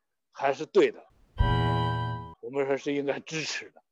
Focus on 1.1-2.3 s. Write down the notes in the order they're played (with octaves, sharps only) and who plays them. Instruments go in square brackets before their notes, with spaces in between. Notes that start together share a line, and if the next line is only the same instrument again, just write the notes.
[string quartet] E2 B5 G6 [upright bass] A#2